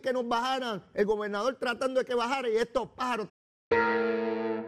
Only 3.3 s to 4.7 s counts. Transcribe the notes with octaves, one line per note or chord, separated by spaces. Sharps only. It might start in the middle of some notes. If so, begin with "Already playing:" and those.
A2 A#4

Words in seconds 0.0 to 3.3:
que nos bajaran, el gobernador tratando de que bajara y estos pájaros,